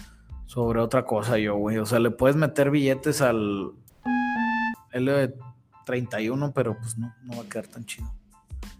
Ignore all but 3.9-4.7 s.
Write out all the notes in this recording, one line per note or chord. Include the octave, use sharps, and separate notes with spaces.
B3 G#5
A#3 A5